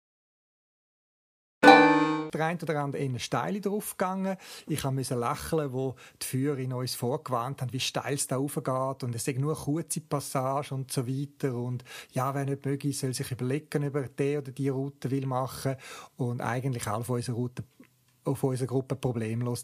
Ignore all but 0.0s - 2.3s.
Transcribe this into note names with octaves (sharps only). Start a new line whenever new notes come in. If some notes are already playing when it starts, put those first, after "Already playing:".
D#3 D4 B4 G5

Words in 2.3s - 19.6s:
der einen oder anderen eher steil draufgegangen. Ich musste lächeln, wo die Führerin uns vorgewarnt haben, wie steil es da raufgeht und es ist nur eine kurze Passage und so weiter und ja, wer nicht möglich soll sich überlegen, ob er die oder die Route will machen und eigentlich alle von unseren Routen auf unserer Gruppe problemlos